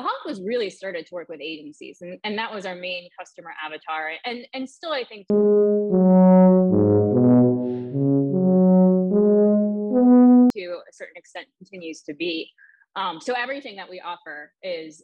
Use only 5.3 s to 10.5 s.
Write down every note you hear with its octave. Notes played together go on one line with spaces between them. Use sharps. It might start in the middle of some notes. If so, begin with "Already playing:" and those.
Already playing: G#3
F#3
G#2
B2
C#3
F#3
G#3
B3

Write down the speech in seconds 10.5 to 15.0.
to a certain extent continues to be. Um, so everything that we offer is